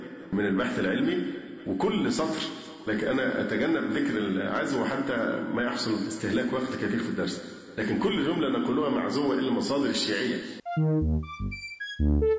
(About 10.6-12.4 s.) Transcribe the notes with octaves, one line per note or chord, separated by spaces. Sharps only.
F5
D#3
D#2
D6
G1
D7
G#6
D2
A4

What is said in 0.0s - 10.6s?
من البحث العلمي وكل سطر لكن أنا أتجنب ذكر العزو حتى ما يحصل استهلاك وقت كثير في الدرس. لكن كل جملة نقولها معزوة إلى المصادر الشيعية